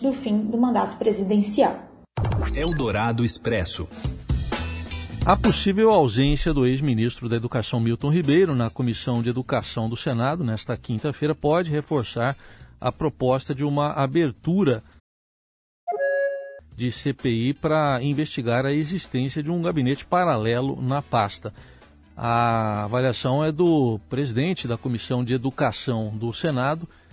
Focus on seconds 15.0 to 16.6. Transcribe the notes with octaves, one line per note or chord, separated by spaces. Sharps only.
F5
G#4
C#5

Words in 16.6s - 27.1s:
de CPI para investigar a existência de um gabinete paralelo na pasta. A avaliação é do presidente da Comissão de Educação do Senado,